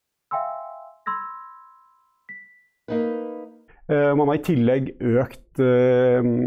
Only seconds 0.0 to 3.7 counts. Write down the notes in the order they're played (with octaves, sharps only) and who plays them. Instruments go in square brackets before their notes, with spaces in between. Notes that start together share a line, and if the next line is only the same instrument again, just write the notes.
[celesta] E5 F5 G5 G#5 C6 E6
B5 C6 E6 G#6 A#6
B6
[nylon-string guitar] A#3 D#4 B4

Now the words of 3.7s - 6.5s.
Eh, man har i tillegg økt eh,